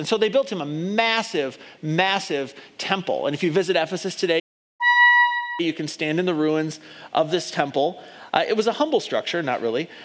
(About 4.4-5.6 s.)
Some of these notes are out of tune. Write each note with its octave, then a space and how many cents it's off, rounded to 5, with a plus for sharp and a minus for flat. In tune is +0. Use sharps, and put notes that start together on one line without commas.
B5 -35